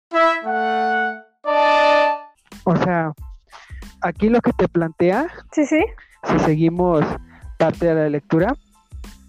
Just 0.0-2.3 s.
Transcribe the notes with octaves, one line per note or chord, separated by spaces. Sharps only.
E4 E5
A3 F#5
D4 D5 D#5 A5